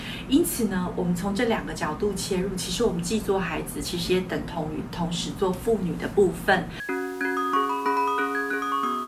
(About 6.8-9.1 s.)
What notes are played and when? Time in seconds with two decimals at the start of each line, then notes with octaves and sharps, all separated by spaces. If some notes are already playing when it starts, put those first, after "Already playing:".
Already playing: G#6
6.89 C#4 F#4
7.21 C#4 F#4 G#6
7.37 D#6
7.53 C#4 G#4 C#6
7.69 B5
7.85 C#4 G#4 B5
7.97 B5
8.08 D#6
8.18 C#4 G#4 F#6
8.35 G#6
8.50 C#4 G#4 F#6
8.62 D#6
8.72 C#6
8.83 B3 F#4 D#6